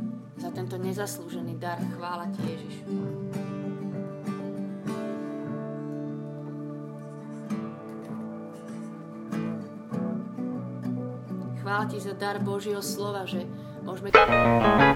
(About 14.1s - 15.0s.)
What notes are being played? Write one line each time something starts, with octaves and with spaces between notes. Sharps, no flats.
A4 B4 C5 D#5 E5 G#5
A#2 D#5
A#2
A2 G#3
C#3 A3 C#4 G#4 B4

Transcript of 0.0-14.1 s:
za tento nezaslúžený dar. Chvála ti, Ježišu. Chvála ti za dar Božieho slova, že môžeme